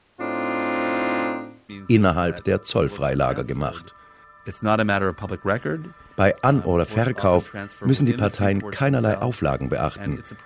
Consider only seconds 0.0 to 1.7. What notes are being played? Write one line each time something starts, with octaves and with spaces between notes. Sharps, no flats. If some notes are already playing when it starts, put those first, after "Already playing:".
A2 C4 D4 D#4 F4